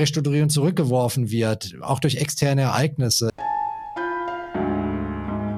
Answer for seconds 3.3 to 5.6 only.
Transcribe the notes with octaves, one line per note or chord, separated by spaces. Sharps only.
G#5 A5
F4 B5 G6
F5
D2 G#2 F#3
G#2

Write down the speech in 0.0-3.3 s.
Restrukturierung zurückgeworfen wird, auch durch externe Ereignisse,